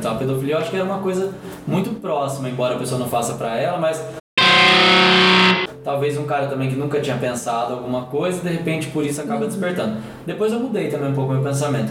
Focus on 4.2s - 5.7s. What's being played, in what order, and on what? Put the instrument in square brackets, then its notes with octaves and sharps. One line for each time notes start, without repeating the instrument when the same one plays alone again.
[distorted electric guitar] F#3 C5